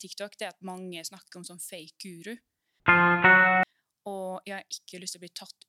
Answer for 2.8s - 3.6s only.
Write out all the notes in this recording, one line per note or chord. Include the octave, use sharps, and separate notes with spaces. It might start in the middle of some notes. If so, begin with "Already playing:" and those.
F3 F4
F#3 F#4